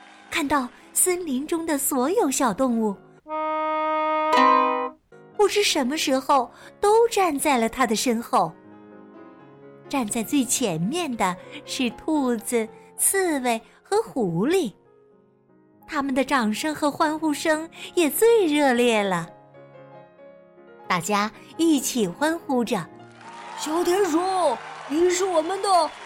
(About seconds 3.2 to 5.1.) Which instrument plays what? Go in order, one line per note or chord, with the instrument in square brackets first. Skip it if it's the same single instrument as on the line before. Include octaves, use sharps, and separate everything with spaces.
[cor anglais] D#4
[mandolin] C4 B4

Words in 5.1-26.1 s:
不知什么时候都站在了他的身后。站在最前面的是兔子、刺猬和狐狸。他们的掌声和欢呼声也最热烈了。大家一起欢呼着：“小田鼠，你是我们的